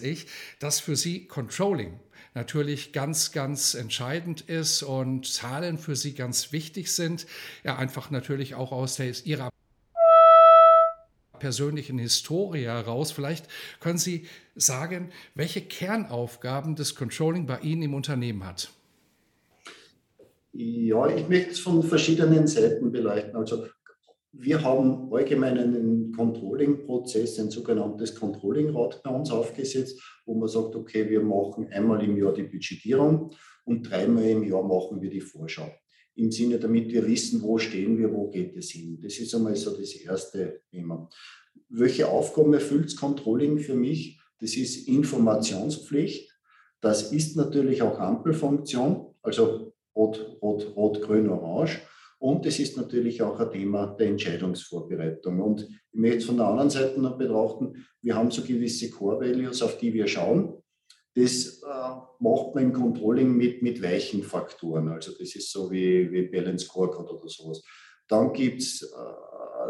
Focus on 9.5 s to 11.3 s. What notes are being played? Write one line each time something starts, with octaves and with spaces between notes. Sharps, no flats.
E5